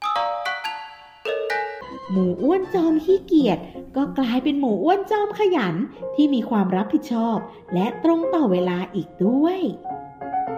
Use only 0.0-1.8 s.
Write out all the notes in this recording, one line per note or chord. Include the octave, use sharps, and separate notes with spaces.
G#5 D#6 E6
D5 F5 A#5 C#6
F#5 C#6 F#6 B6 D7
A5 G#6 F7
A4 A#4 C#5 D#5
G#5 F#6 G6 A#6 B6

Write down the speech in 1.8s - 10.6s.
หมูอ้วนจอมขี้เกียจก็กลายเป็นหมูอ้วนจอมขยันที่มีความรับผิดชอบและตรงต่อเวลาอีกด้วย